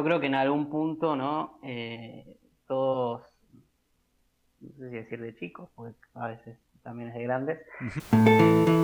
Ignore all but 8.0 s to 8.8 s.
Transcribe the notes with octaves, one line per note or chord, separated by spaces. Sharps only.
A2
A4
E3
E3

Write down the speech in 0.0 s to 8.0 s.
creo que en algún punto, ¿no? Eh, todos, no sé si decir de chicos, porque a veces también es de grandes,